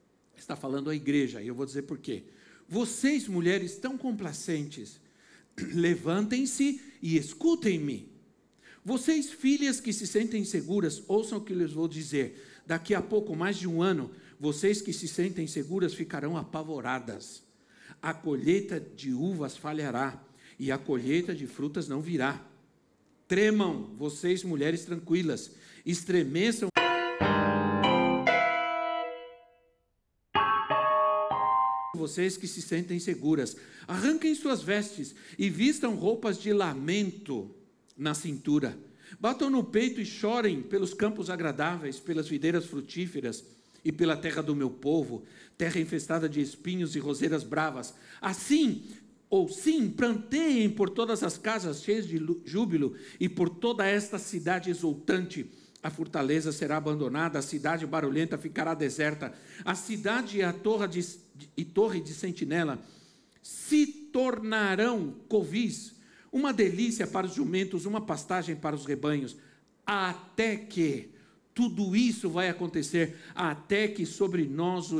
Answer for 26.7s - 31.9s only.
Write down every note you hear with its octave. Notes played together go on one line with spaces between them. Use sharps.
F4 B4
G2 D#3 G3 G#3
C#2 F3 C4 G5 B5
E4 B4 E5 F5
G#4 A5 C#6 E6 G6
G#4 D#5 A5 C#6 D#6
G5 A#5 C6